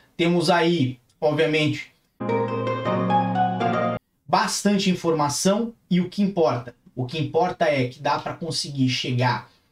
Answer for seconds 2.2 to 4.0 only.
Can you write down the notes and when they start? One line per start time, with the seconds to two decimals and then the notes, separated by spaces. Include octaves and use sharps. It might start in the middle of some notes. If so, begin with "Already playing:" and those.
Already playing: A#2 G#3 C4
2.29 A#4
2.48 C5
2.67 C5
2.85 A#2 F#3 C4 D#5
3.10 G#5
3.35 F#5
3.60 A#2 F3 A#3 F5
3.73 D#5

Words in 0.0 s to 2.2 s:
temos aí, obviamente,